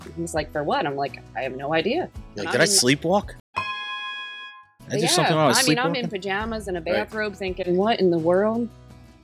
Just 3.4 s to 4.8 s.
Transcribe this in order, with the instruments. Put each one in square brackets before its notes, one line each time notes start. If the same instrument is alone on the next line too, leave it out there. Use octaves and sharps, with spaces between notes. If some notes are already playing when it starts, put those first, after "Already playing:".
[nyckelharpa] G#5 [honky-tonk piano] C6 D#7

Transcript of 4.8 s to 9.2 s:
I do yeah something while I was i mean i'm in. pajamas and a Right. bathrobe thinking what in the world?